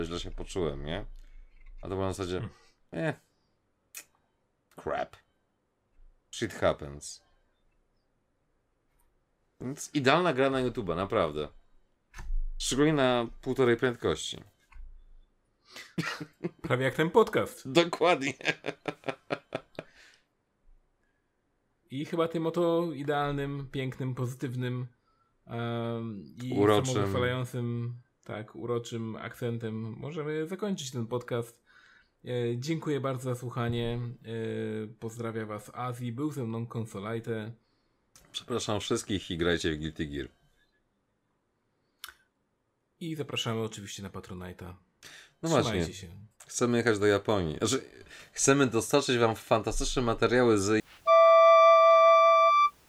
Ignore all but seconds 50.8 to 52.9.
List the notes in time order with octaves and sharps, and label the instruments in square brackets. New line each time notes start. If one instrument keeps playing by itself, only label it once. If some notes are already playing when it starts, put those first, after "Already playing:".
[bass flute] E5 [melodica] D6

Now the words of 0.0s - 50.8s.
źle się poczułem, nie? A to było na zasadzie, eh, crap. Shit happens. Więc idealna gra na YouTube'a, naprawdę. Szczególnie na półtorej prędkości. Prawie jak ten podcast. Dokładnie. I chyba tym oto idealnym, pięknym, pozytywnym em, i Uroczym. tak, uroczym akcentem możemy zakończyć ten podcast. E, dziękuję bardzo za słuchanie. E, pozdrawiam Was Azji. Był ze mną Konsolajte. Przepraszam wszystkich i grajcie w Guilty Gear. I zapraszamy oczywiście na Patronite'a. No właśnie. Się. Chcemy jechać do Japonii. Znaczy, chcemy dostarczyć wam fantastyczne materiały z